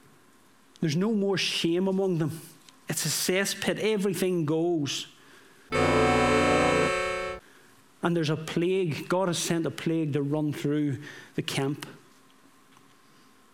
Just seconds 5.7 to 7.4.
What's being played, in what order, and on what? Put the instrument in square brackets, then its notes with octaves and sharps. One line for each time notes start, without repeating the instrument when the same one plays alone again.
[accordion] F2 D3 B3 [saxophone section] F#3 A4 C5